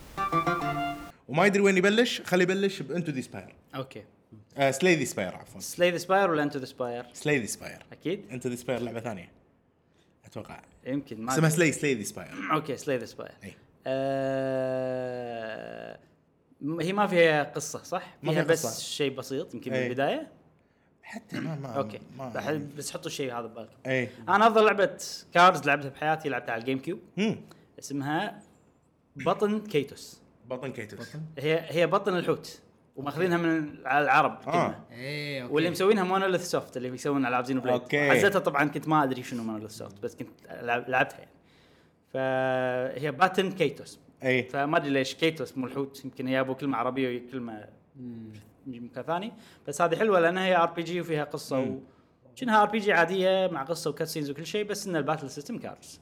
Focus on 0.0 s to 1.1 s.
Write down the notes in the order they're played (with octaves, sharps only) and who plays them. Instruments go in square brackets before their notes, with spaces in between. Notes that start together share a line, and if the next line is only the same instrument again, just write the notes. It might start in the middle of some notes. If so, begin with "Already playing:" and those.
[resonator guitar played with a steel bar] G3 [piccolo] D6
[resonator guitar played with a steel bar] E3 [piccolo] D6
[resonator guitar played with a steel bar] F3 [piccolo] D6
[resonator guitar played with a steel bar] D3 [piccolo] F5
[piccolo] F5